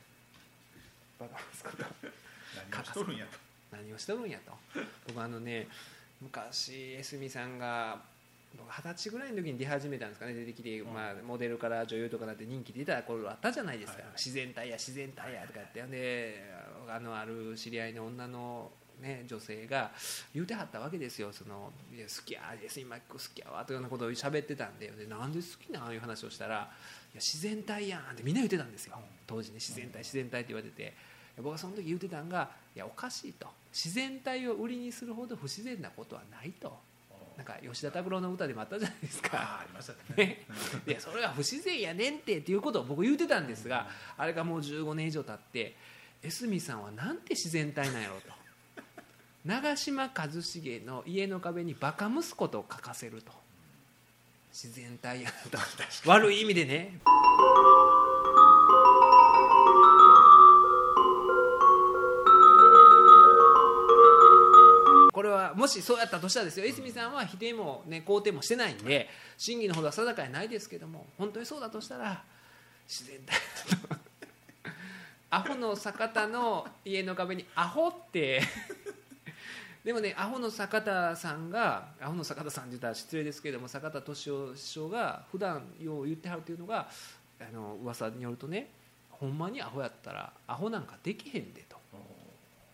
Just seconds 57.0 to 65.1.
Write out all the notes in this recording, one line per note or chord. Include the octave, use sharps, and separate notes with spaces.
D#4 B5
B5
G4 C5 C6
D6
D#4
G4 C5
D6
D#4 D#6
G4 C5 C6
B5
D#4 A#5
B5
A#5
G4 C5 A#5
C6
F#4 D6
E6
B4 D#6
D6
F#4 D6
B4
F#4 C6
B4
F#4 C#6
B4
F#4 E6
D#6
A#4 C#5 E6
D#6
F#4 E6
D#6
A#4 C#5
C#6
F#4 C6
A#4 C#5 D6
E6
F#4 D#6
A#4 C#5 D#6
C#4 D6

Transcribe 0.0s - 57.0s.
「バカ息子」と。何をしとるんやと。何をしとるんやと。僕あのね昔江角さんが僕二十歳ぐらいの時に出始めたんですかね出てきて、まあ、モデルから女優とかなって人気出た頃あったじゃないですか、自然体や自然体やとか言って。であのある知り合いの女の、ね、女性が言うてはったわけですよ。そのいや好きや江角真紀子好きやわというようなことを喋ってたんで。でなんで好きなんいう話をしたらいや自然体やんってみんな言ってたんですよ。当時ね自然体自然体って言われてて。僕はその時言ってたんがいやおかしいと。自然体を売りにするほど不自然なことはないと。なんか吉田拓郎の歌でもあったじゃないですか。ありましたね。ね。いやそれは不自然やねんってっていうことを僕言うてたんですがあれがもう15年以上経って 江角さんはなんて自然体なんやろうと長嶋一茂の家の壁にバカ息子と書かせると。自然体やなと悪い意味でね。